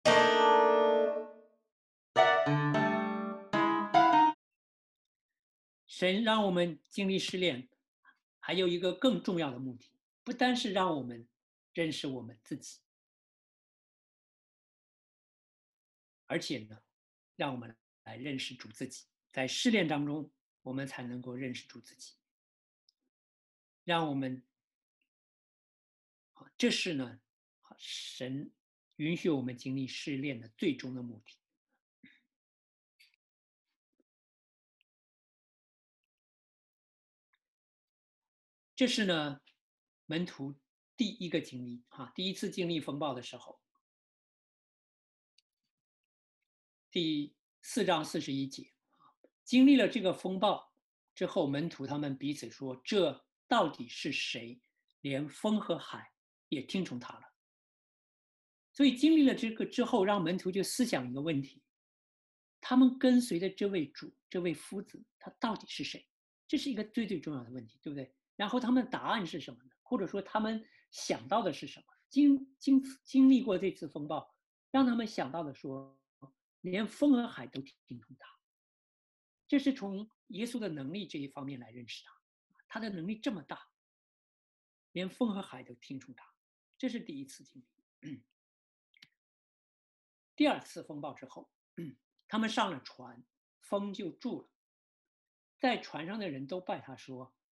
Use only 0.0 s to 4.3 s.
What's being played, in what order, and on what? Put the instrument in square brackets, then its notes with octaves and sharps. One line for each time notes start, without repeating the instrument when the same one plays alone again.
[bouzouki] A3 A#3 D4 D#4
[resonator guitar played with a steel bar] A#4 D5 E5 F#5
D3
G3 A3
G#3 E4
E4 F5 F#5
D#4